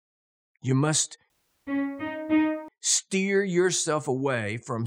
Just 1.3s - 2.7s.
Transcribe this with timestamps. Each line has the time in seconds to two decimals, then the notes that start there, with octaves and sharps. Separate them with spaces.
1.68 C#4
2.00 D#4
2.31 D#4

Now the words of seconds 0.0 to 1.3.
You must